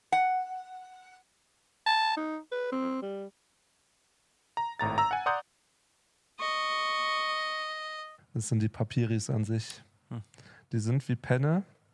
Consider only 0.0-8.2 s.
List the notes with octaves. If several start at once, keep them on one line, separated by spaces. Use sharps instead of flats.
F#5
A5
D#4
B4
C4
G3
A#5
G#1 A2 A#5 A6
A#5 E6
F#5 G#5
D5 F#5 A#5 C6 D#6 G6
D#5 C#6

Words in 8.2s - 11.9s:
Das sind die Papiris an sich. Die sind wie Penne